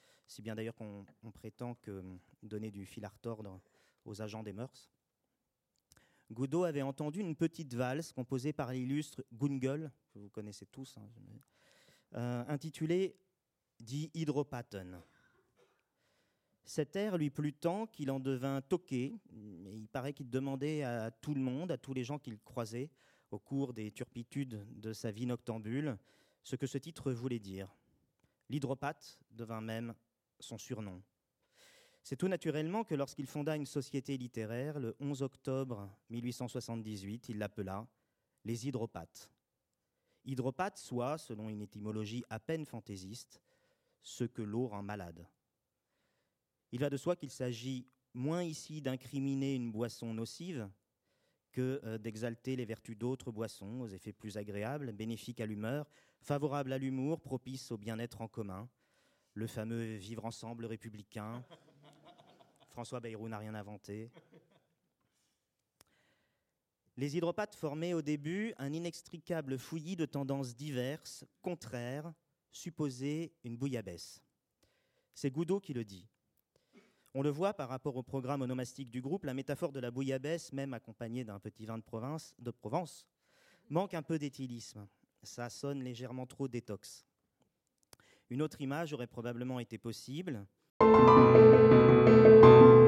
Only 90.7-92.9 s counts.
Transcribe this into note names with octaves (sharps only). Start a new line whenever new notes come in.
A3 A5 C6
B2 A5 C6
B5 D6
B2
A3
A3
B2
B2
A3
A3
B2 A5 C6
B2